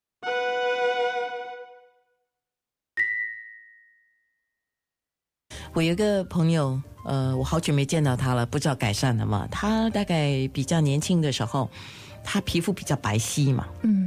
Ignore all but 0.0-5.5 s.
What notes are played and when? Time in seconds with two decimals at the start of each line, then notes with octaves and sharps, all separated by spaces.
0.24 B4 F#5
2.97 A#6 B6